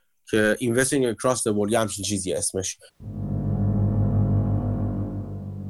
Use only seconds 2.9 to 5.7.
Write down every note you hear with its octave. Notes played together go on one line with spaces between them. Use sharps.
G1 G#2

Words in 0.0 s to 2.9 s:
که Investing Across the World یه همچین چیزی اسمش.